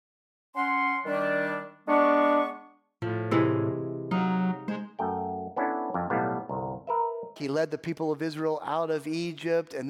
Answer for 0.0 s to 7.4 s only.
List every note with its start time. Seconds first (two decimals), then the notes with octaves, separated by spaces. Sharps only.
0.56 C#4 F#5 C6
1.06 D#3 G3 D4
1.88 G#3 B3 D4 C#6
3.02 A2 F3
3.31 C3 E3 G#3
4.11 F#3 D#4 F5
4.68 G#3 C5
4.99 F#2 A3 G5
5.56 B3 C#4 D4 E4 A4
5.94 F2
6.10 B1 A2 G3 B3 F5
6.49 G1 C2
6.87 A#4 B4 E5